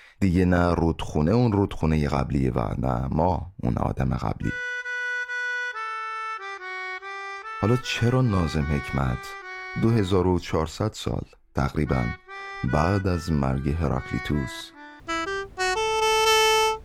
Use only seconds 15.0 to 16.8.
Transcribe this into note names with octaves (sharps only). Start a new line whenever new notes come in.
E4
G4
F#4
A4
A4
A4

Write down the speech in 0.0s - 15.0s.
دیگه نه رودخونه اون رودخونه قبلیه و نه ما اون آدم قبلی. حالا چرا نازم حکمت؟ 2400 سال تقریبا بعد از مرگ هراکلیتوس.